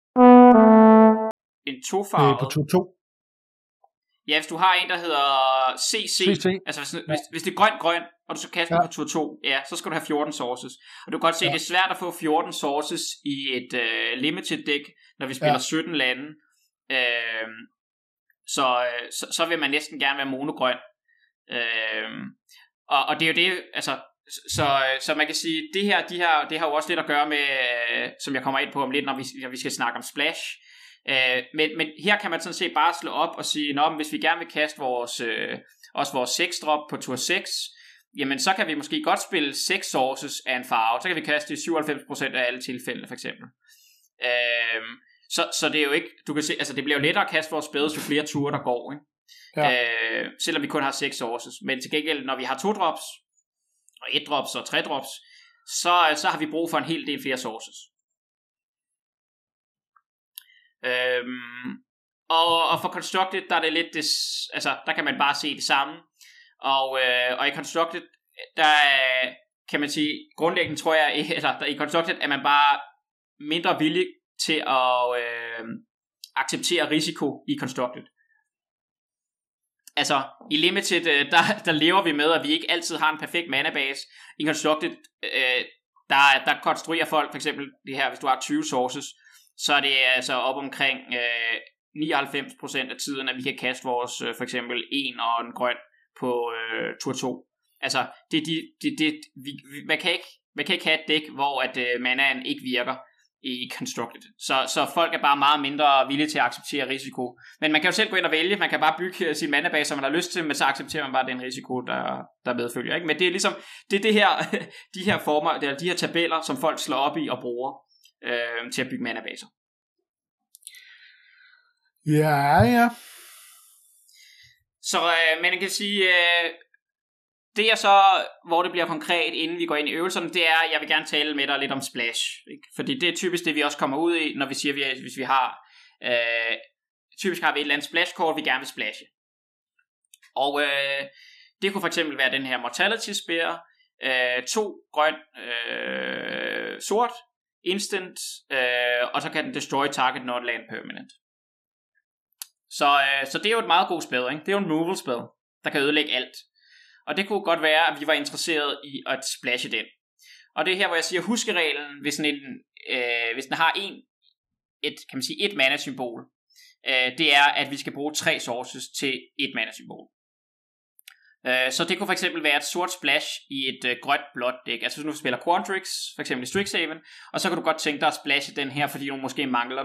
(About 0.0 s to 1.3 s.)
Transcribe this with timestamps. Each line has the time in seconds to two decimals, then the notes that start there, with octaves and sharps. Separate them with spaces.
0.17 B3
0.53 A3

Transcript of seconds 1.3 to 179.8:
en tofarvet... Øh, på tur 2. Ja, hvis du har en, der hedder CC, CC. altså hvis, ja. hvis, hvis det er grøn-grøn, og du så kaster ja. på tur 2, ja, så skal du have 14 sources. Og du kan godt se, ja. det er svært at få 14 sources i et uh, limited deck, når vi spiller ja. 17 lande. Uh, så, så, så vil man næsten gerne være monogrøn. Uh, og, og det er jo det, altså, så, så man kan sige, det her, de her, det har jo også lidt at gøre med, som jeg kommer ind på om lidt, når vi, når vi skal snakke om splash. Øh, men, men her kan man sådan set bare slå op og sige, Nå, hvis vi gerne vil kaste vores, øh, også vores 6 drop på tur 6, jamen så kan vi måske godt spille 6 sources af en farve. Så kan vi kaste i 97% af alle tilfældene, for eksempel. Øh, så, så det er jo ikke, du kan se, altså det bliver jo lettere at kaste vores spæde, jo flere ture der går, ikke? Ja. Øh, selvom vi kun har 6 sources. Men til gengæld, når vi har to drops, og et drops og tre drops, så, så har vi brug for en hel del flere sources. Øhm, og, og for Constructed, der er det lidt, det, altså der kan man bare se det samme. Og, øh, og i Constructed, der kan man sige, grundlæggende tror jeg, eller der, i Constructed er man bare mindre villig til at øh, acceptere risiko i Constructed. Altså, i Limited, øh, der, der lever vi med, at vi ikke altid har en perfekt manabase. I Constructed, øh, der, der konstruerer folk for eksempel det her, hvis du har 20 sources, så er det altså op omkring øh, 99% af tiden, at vi kan kaste vores øh, for eksempel en og en grøn på øh, tur 2. Altså, det, det, det, det, vi, man, kan ikke, man kan ikke have et dæk, hvor at øh, manaen ikke virker i Constructed. Så, så folk er bare meget mindre villige til at acceptere risiko. Men man kan jo selv gå ind og vælge, man kan bare bygge sin manabase, som man har lyst til, men så accepterer man bare den risiko, der, der medfølger. Ikke? Men det er ligesom, det er det her, de her former, det er de her tabeller, som folk slår op i og bruger øh, til at bygge manabaser. Ja, ja. Så øh, men man kan sige, øh, det er så, hvor det bliver konkret, inden vi går ind i øvelserne, det er, at jeg vil gerne tale med dig lidt om splash. Ikke? Fordi det er typisk det, vi også kommer ud i, når vi siger, at hvis vi har, øh, typisk har vi et eller andet splash-kort, vi gerne vil splashe. Og øh, det kunne for eksempel være den her Mortality Spear, øh, to grøn, øh, sort, instant, øh, og så kan den destroy target not land permanent. Så, øh, så det er jo et meget godt spil, ikke? Det er jo en removal spil, der kan ødelægge alt. Og det kunne godt være, at vi var interesseret i at splashe den. Og det er her, hvor jeg siger, huskereglen, hvis den, øh, hvis den har en et, kan man sige, et mana-symbol, øh, det er, at vi skal bruge tre sources til et mana-symbol. Øh, så det kunne for eksempel være et sort splash i et øh, grønt blåt dæk. Altså hvis nu spiller Quantrix, for eksempel i Strixhaven, og så kan du godt tænke dig at splashe den her, fordi du måske mangler